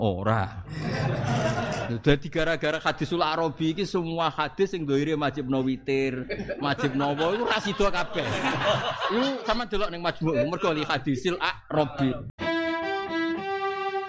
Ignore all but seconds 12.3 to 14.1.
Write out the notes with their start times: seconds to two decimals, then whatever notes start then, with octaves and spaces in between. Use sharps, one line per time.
12.39 E4
12.83 G4
13.10 E4
13.38 G4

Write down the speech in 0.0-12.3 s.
Ora. Jadi gara-gara hadisul Arabi iki semua hadis sing doire wajib no witir, wajib nopo itu rasido kabeh. Iku sama delok ning majmu' mergo li hadisil Arabi.